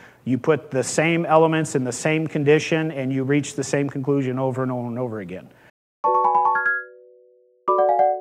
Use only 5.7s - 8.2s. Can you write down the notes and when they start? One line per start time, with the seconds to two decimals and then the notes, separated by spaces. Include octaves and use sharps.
6.04 F#4 B4 D5 A5 C#6
6.14 A5 C#6
6.24 G#5 B5
6.35 G#5 B5
6.45 A5 C#6
6.55 F6 G#6
6.66 F6 G#6
7.68 F#4 A4 D5 B5 D6
7.78 D5 F#5
7.89 F5 G#5
7.99 D5 F#5